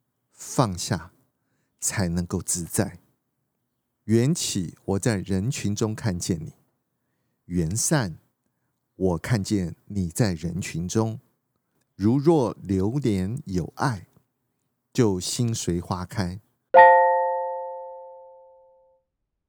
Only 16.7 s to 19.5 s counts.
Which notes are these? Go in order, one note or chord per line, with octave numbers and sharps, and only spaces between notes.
C5 F5 A5 A#6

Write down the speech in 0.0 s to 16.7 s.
放下。”才能够自在。缘起，我在人群中看见你；缘散，我看见你在人群中。如若流年有爱，就心随花开；